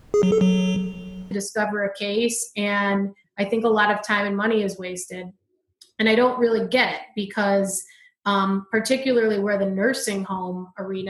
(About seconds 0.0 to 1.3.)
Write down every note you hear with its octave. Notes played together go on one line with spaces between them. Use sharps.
G#4
F#3
A4
F#3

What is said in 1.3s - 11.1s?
discover a case. And i think a lot of time and money is wasted. And i don't really get it because um, particularly where the nursing home arena